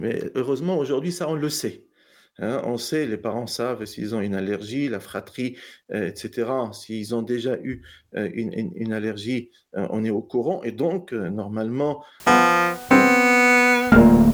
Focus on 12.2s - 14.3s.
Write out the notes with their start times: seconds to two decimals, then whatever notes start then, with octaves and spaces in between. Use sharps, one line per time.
12.27 F3 B3
12.91 B3 C4
13.92 D1 A#2 A3 A#3 F6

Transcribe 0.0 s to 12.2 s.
Mais heureusement, aujourd'hui, ça, on le sait. Hein, on sait, les parents savent s'ils ont une allergie, la fratrie, euh, etc. S'ils ont déjà eu euh, une, allergie, euh, on est au courant. Et donc, normalement,